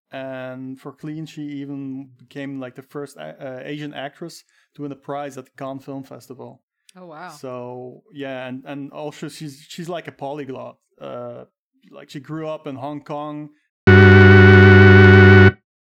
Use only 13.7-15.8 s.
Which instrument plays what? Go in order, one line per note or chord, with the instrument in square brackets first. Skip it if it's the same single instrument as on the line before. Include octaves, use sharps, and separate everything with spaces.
[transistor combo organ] G2 F#4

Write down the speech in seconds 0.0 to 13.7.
And for Clean, she even became like the first uh, Asian actress to win a prize at the Cannes Film Festival. Oh, wow. So yeah, and and also she's she's like a polyglot. Uh, like she grew up in Hong Kong